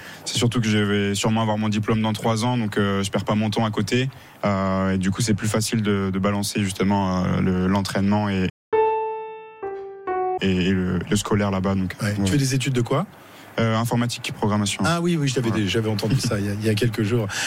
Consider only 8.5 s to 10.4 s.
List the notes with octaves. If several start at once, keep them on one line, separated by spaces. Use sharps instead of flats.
A4
G4
F#4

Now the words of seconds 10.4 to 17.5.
et- et le, le scolaire là-bas. Donc, Ouais. ouais. Tu fais des études de quoi? Euh, informatique, programmation. Ah oui, oui, j'avais entendu ça il y, a, il y a quelques jours,